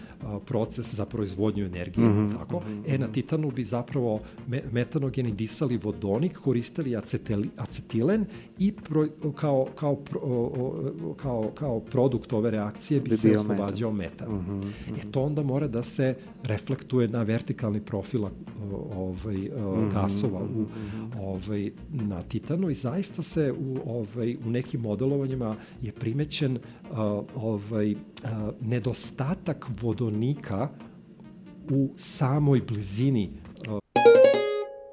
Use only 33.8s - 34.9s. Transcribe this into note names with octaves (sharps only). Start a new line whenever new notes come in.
G#5
A#4
C5
C#5
G#4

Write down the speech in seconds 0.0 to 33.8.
a, proces za proizvodnju energije, mm -hmm, tako? Mm -hmm. E, na Titanu bi zapravo me, metanogeni disali vodonik, koristili acetili, acetilen i pro, kao, kao, pro, o, kao, kao produkt ove reakcije bi, bi se oslobađao metan. Mm -hmm, mm -hmm. E, to onda mora da se reflektuje na vertikalni profil ovaj, mm -hmm, gasova u, -hmm. ovaj, na Titanu i zaista se se u, ovaj, u nekim modelovanjima je primećen uh, ovaj, uh, nedostatak vodonika u samoj blizini uh,